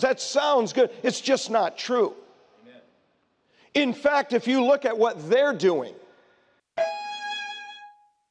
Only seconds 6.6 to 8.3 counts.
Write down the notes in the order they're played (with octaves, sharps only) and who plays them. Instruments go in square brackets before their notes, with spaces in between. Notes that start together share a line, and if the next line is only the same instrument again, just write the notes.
[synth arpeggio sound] E5 [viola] G#5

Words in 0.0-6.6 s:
That sounds good. It's just not true. In fact, if you look at what they're doing,